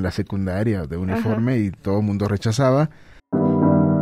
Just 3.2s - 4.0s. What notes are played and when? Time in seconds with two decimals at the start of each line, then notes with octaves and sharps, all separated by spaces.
3.33 G2 D#3 G3 B3 E4
3.61 G2 D#3 G3 B3 E4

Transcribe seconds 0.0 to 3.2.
la secunda de uniforme y todo el mundo rechazaba.